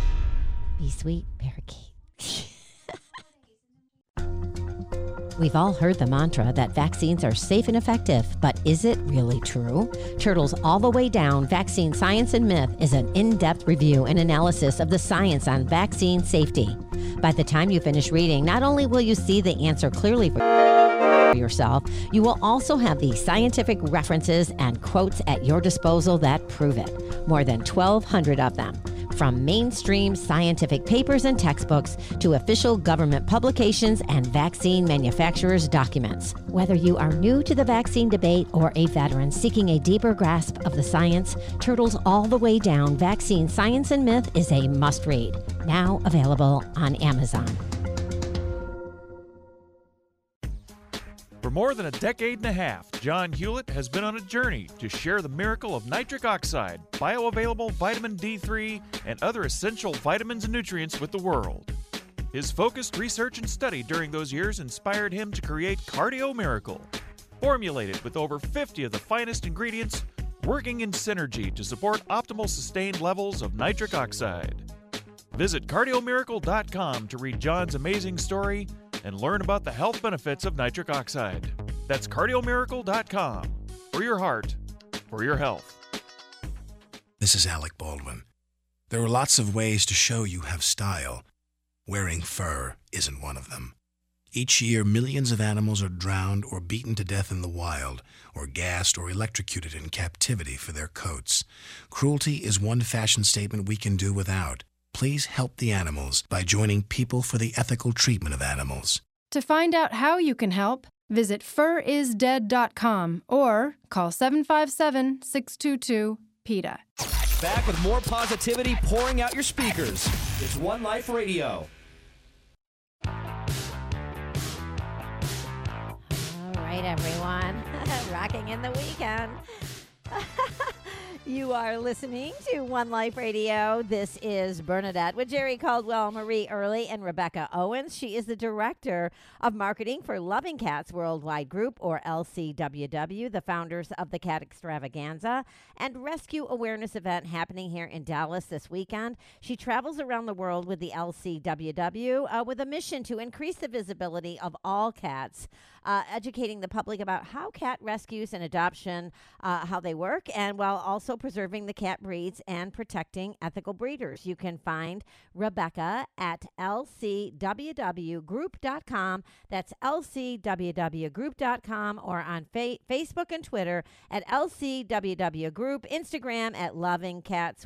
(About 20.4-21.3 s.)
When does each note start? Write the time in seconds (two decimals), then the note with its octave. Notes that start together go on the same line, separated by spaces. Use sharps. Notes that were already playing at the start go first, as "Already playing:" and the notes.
Already playing: A#3 F4 G#4
20.58 D#5
20.65 F5
20.77 F5
20.88 A#4
21.00 A#3 D#4 G4 C5
21.11 C#5
21.17 C5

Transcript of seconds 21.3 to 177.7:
yourself, you will also have the scientific references and quotes at your disposal that prove it. More than 1,200 of them. From mainstream scientific papers and textbooks to official government publications and vaccine manufacturers' documents. Whether you are new to the vaccine debate or a veteran seeking a deeper grasp of the science, Turtles All the Way Down Vaccine Science and Myth is a must read. Now available on Amazon. For more than a decade and a half, John Hewlett has been on a journey to share the miracle of nitric oxide, bioavailable vitamin D3, and other essential vitamins and nutrients with the world. His focused research and study during those years inspired him to create Cardio Miracle, formulated with over 50 of the finest ingredients working in synergy to support optimal sustained levels of nitric oxide. Visit cardiomiracle.com to read John's amazing story and learn about the health benefits of nitric oxide. That's cardiomiracle.com. For your heart, for your health. This is Alec Baldwin. There are lots of ways to show you have style. Wearing fur isn't one of them. Each year, millions of animals are drowned or beaten to death in the wild, or gassed or electrocuted in captivity for their coats. Cruelty is one fashion statement we can do without. Please help the animals by joining People for the Ethical Treatment of Animals. To find out how you can help, visit furisdead.com or call 757 622 PETA. Back with more positivity pouring out your speakers. It's One Life Radio. All right, everyone. Rocking in the weekend. You are listening to One Life Radio. This is Bernadette with Jerry Caldwell, Marie Early, and Rebecca Owens. She is the director of marketing for Loving Cats Worldwide Group, or LCWW, the founders of the Cat Extravaganza and Rescue Awareness event happening here in Dallas this weekend. She travels around the world with the LCWW uh, with a mission to increase the visibility of all cats, uh, educating the public about how cat rescues and adoption, uh, how they work, and while also preserving the cat breeds and protecting ethical breeders. You can find Rebecca at lcwwgroup.com. That's lcwwgroup.com or on fa- Facebook and Twitter at LCWW Group, Instagram at Loving Cats